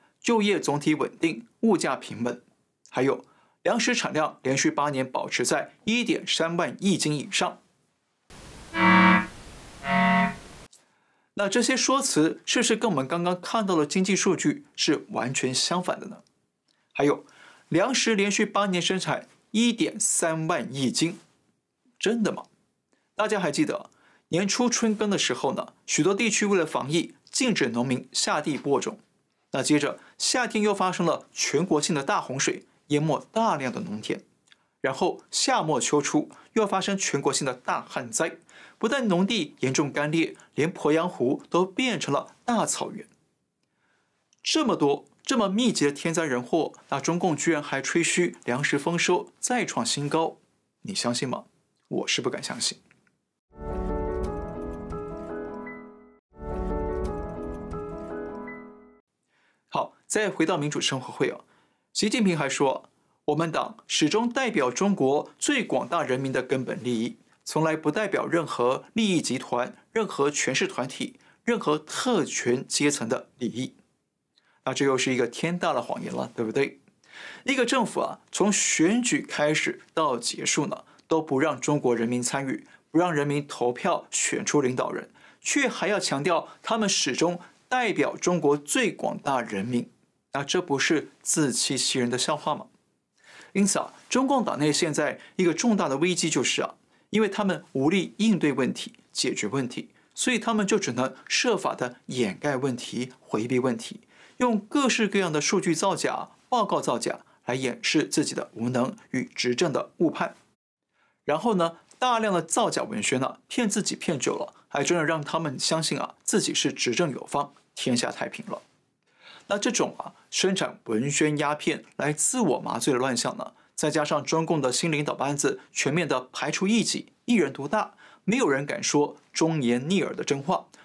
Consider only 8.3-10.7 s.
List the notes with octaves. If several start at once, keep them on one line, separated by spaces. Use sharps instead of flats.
G#2 F#3 A3 E4
C#3 F#3 A3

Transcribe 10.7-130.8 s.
那这些说辞是不是跟我们刚刚看到的经济数据是完全相反的呢？还有，粮食连续八年生产一点三万亿斤，真的吗？大家还记得年初春耕的时候呢？许多地区为了防疫，禁止农民下地播种。那接着夏天又发生了全国性的大洪水，淹没大量的农田，然后夏末秋初又要发生全国性的大旱灾，不但农地严重干裂，连鄱阳湖都变成了大草原。这么多这么密集的天灾人祸，那中共居然还吹嘘粮食丰收再创新高，你相信吗？我是不敢相信。好，再回到民主生活会啊，习近平还说，我们党始终代表中国最广大人民的根本利益，从来不代表任何利益集团、任何权势团体、任何特权阶层的利益。那这又是一个天大的谎言了，对不对？一个政府啊，从选举开始到结束呢，都不让中国人民参与，不让人民投票选出领导人，却还要强调他们始终代表中国最广大人民，那这不是自欺欺人的笑话吗？因此啊，中共党内现在一个重大的危机就是啊，因为他们无力应对问题、解决问题，所以他们就只能设法的掩盖问题、回避问题。用各式各样的数据造假、报告造假来掩饰自己的无能与执政的误判，然后呢，大量的造假文宣呢，骗自己骗久了，还真的让他们相信啊，自己是执政有方，天下太平了。那这种啊，生产文宣鸦片来自我麻醉的乱象呢，再加上中共的新领导班子全面的排除异己、一人独大，没有人敢说忠言逆耳的真话，